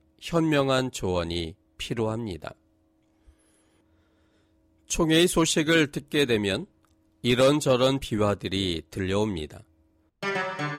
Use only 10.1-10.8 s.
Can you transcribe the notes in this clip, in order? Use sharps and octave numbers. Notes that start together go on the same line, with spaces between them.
G3
F#3
D3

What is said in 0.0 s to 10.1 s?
현명한 조언이 필요합니다. 총회의 소식을 듣게 되면 이런저런 비화들이 들려옵니다.